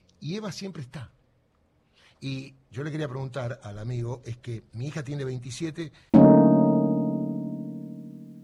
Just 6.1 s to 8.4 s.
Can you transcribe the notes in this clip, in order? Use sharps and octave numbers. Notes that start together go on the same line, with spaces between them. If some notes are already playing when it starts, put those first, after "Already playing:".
D3 F#3 A3 A#3 C#4 D#4